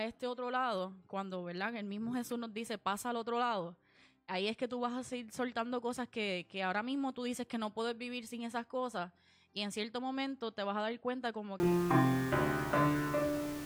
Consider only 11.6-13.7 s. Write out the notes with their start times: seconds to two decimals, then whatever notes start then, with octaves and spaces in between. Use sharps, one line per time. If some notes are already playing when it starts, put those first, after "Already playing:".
Already playing: F3
11.90 C3
12.32 D2
12.73 D3
13.14 D4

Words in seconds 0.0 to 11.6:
este otro lado, cuando, ¿verdad? El mismo Jesús nos dice, pasa al otro lado, ahí es que tú vas a seguir soltando cosas que, que ahora mismo tú dices que no puedes vivir sin esas cosas. Y en cierto momento te vas a dar cuenta como